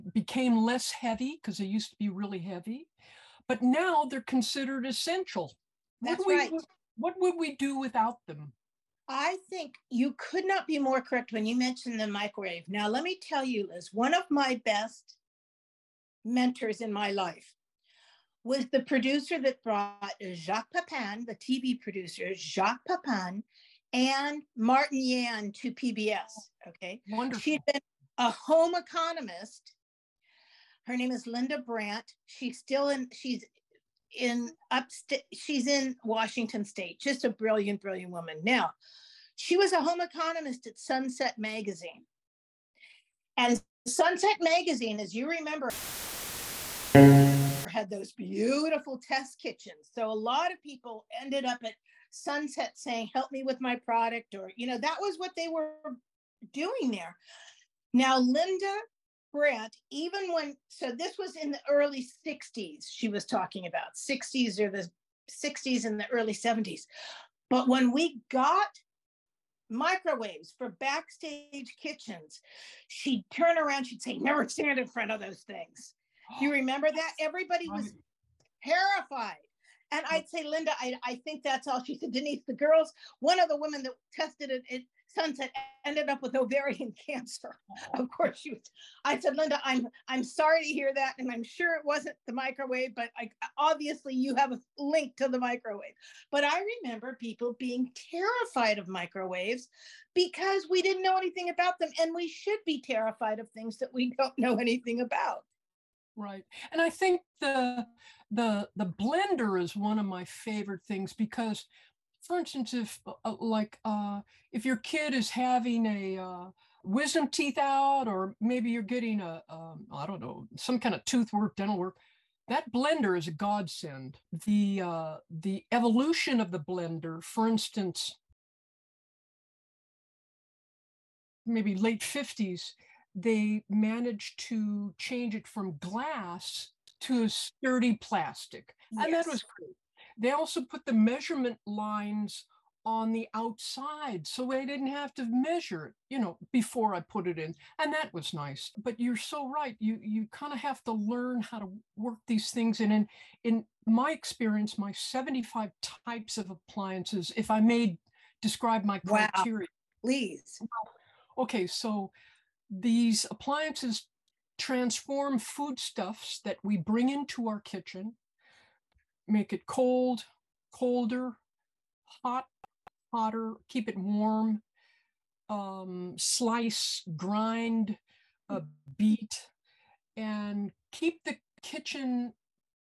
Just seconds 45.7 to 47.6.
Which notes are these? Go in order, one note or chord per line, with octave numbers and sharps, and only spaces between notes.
C#3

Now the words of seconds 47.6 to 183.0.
had those beautiful test kitchens. So a lot of people ended up at Sunset saying, Help me with my product, or, you know, that was what they were doing there. Now, Linda Brandt, even when, so this was in the early 60s, she was talking about 60s or the 60s and the early 70s. But when we got microwaves for backstage kitchens, she'd turn around, she'd say, Never stand in front of those things. Do you remember that? Everybody was terrified. And I'd say, Linda, I, I think that's all. She said, Denise, the girls, one of the women that tested it, it Sunset ended up with ovarian cancer. Of course, she was. I said, Linda, I'm I'm sorry to hear that, and I'm sure it wasn't the microwave, but I, obviously you have a link to the microwave. But I remember people being terrified of microwaves because we didn't know anything about them, and we should be terrified of things that we don't know anything about. Right, and I think the the the blender is one of my favorite things because for instance, if uh, like uh, if your kid is having a uh, wisdom teeth out, or maybe you're getting a um, I don't know some kind of tooth work, dental work, that blender is a godsend. The uh, the evolution of the blender, for instance, maybe late fifties, they managed to change it from glass to a sturdy plastic, yes. and that was great. They also put the measurement lines on the outside so I didn't have to measure it, you know, before I put it in. And that was nice. But you're so right. You you kind of have to learn how to work these things in. And in my experience, my 75 types of appliances, if I may describe my criteria. Wow. Please. Okay, so these appliances transform foodstuffs that we bring into our kitchen, make it cold, colder, hot, hotter, keep it warm, um, slice, grind, uh, beat, and keep the kitchen